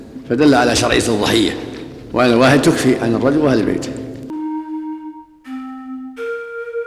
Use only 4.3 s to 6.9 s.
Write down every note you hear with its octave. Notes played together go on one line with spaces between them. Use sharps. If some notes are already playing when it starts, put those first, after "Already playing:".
Already playing: D#4
C4
A#4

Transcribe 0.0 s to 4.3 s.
فدل على شرعيه الضحية. وان الواحد تكفي عن الرجل وأهل بيته.